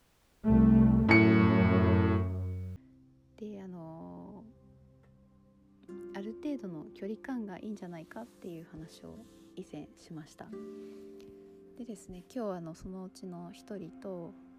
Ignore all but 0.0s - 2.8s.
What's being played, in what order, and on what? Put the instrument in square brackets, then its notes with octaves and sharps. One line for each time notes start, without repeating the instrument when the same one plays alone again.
[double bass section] C2 A3
[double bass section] F#2 [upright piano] A2 C#7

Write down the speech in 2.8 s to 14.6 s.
であのある程度の距離感がいいんじゃないかっていう話を以前しましたでですね今日あのそのうちの一人と